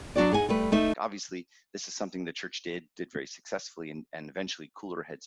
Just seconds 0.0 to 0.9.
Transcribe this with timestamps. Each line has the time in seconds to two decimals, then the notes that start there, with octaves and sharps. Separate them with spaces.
0.16 F#3 D4 F#4 D5
0.31 D#4 G#4 F#5 G#5
0.49 G3 A3 B4
0.72 A3 D#4 E5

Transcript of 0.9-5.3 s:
Obviously, this is something the church did did very successfully, and, and eventually cooler heads